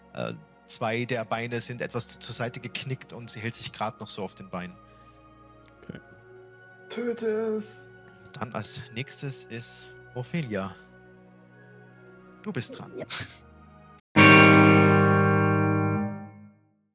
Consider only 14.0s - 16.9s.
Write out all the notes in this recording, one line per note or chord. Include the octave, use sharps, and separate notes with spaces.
G#2 D#3 G3 C#5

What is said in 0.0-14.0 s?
äh, zwei der Beine sind etwas zur Seite geknickt und sie hält sich gerade noch so auf den Beinen. Töte es. Dann als nächstes ist Ophelia. Du bist dran. Ja.